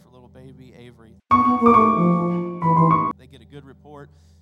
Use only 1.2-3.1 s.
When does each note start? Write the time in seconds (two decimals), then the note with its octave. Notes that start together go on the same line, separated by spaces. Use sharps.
1.31 B3 C#6
1.45 B3
1.60 A#3
1.66 D6
1.74 A3 C#6
1.96 F3
2.62 E3 B5
2.76 E3 C6
2.91 C#6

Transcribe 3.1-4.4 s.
They get a good report,